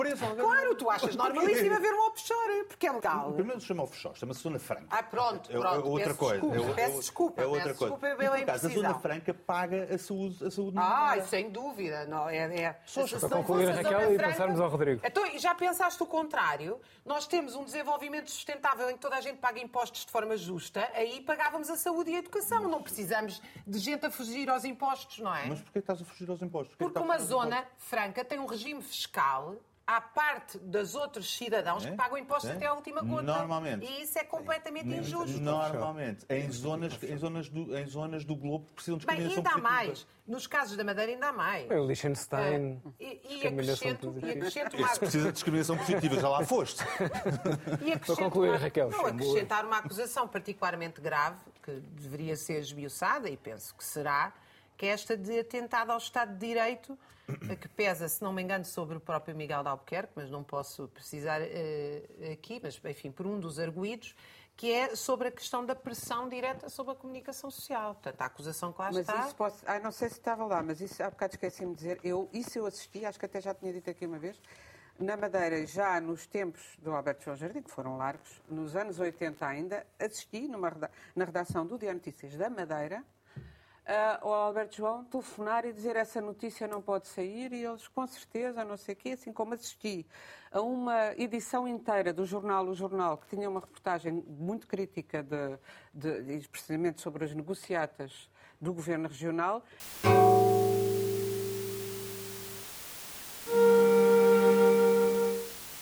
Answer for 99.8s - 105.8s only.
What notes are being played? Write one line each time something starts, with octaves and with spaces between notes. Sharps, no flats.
A2 G3 F#4
G3 A#4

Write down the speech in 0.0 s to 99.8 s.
preso, Claro, tu achas normalíssimo haver um offshore, porque é legal. Primeiro se chama offshore, chama-se Zona Franca. Ah, pronto, É- é pronto. outra peço coisa. É peço desculpa, É outra peço coisa. desculpa acaso, a. Zona Franca paga a saúde, a saúde Ah, sem dúvida. Não, é, é. Se para concluir, Raquel, e passarmos ao Rodrigo. Então, e já pensaste o contrário? Nós temos um desenvolvimento sustentável em que toda a gente paga impostos de forma justa, aí pagávamos a saúde e a educação. Não precisamos de gente a fugir aos impostos, não é? Mas porquê estás a fugir aos impostos? Porquê Porque uma zona franca tem um regime fiscal à parte dos outros cidadãos É? que pagam impostos É? até à última gota. Normalmente. E isso é completamente Nem- injusto. Normalmente, em zonas, em, zonas do, em zonas do globo que precisam de Bem, ainda há mais. Nos casos da Madeira ainda há mais. É o Liechtenstein. E, e discriminação acrescento, e acrescento uma, Esse precisa de discriminação positiva, já lá foste. E acrescento concluir, uma- Raquel, Não, acrescentar uma acusação particularmente grave, que deveria ser esmiuçada, e penso que será, que é esta de atentado ao Estado de Direito, que pesa, se não me engano, sobre o próprio Miguel de Albuquerque, mas não posso precisar uh, aqui, mas enfim, por um dos arguídos, que é sobre a questão da pressão direta sobre a comunicação social. Portanto, a acusação que lá mas está... Isso posso... ah, não sei se estava lá, mas isso há bocado esqueci-me de dizer. Eu, isso eu assisti, acho que até já tinha dito aqui uma vez, na Madeira, já nos tempos do Alberto João Jardim, que foram largos, nos anos 80 ainda, assisti numa, na redação do Diário Notícias da Madeira uh, ao Alberto João telefonar e dizer essa notícia não pode sair e eles, com certeza, não sei o quê, assim como assisti a uma edição inteira do jornal O Jornal, que tinha uma reportagem muito crítica de, de, de precisamente sobre as negociatas do Governo Regional,